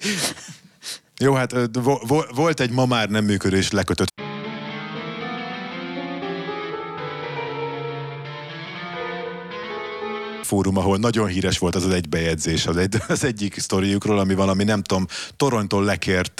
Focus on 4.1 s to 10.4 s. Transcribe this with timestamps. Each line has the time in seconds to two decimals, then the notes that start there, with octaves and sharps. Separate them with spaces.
4.18 D3 G#3
4.44 D3 A3
4.65 E3
4.70 D#3
4.95 E3 A#3
5.20 F3 B3
5.37 F#3
5.54 G3
5.71 F3 C4
5.96 C#4
6.22 E3 G4
6.47 G#4
6.72 A4
6.97 D3 B4
7.23 C#3 A#4
7.36 A#4
7.48 A4
7.62 A#4
8.25 D3
8.49 E3
8.66 F#3
8.75 F3
8.93 B4
9.00 A#4
9.26 B4
9.51 G#3 B4
9.64 A3
9.70 G#4
9.76 A4
10.01 G#4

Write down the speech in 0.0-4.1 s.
Jó, hát ö, vo- vo- volt egy ma már nem működő és lekötött